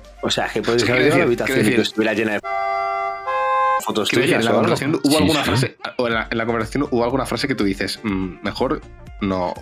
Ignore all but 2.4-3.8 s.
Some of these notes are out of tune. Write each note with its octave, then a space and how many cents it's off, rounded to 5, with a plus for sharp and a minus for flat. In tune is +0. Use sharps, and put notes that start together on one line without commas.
G4 +0 F5 -40
C5 +0 G#5 +0